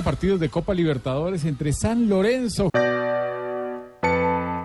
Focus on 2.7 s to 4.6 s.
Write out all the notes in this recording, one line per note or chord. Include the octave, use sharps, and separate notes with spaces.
B2 D5 G6 A#6
F2 B4 A5 C#7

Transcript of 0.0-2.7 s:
partidos de Copa Libertadores entre San Lorenzo,